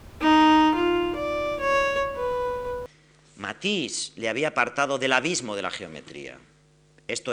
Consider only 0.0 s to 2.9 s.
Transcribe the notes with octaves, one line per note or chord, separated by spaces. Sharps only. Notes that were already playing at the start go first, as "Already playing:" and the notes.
D#4
F4
D5
C#5
B4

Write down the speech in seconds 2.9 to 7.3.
Matisse le había apartado del abismo de la geometría, esto